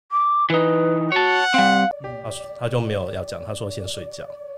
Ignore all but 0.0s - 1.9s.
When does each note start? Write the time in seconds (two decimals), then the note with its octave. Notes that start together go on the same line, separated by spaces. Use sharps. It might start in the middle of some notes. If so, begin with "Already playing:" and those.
0.11 D6
0.50 E3 D#4 B4
1.12 F#4 C#5 F#5 A5
1.54 G3 C4 F5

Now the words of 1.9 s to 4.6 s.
嗯他说他就没有要讲，他说先睡觉。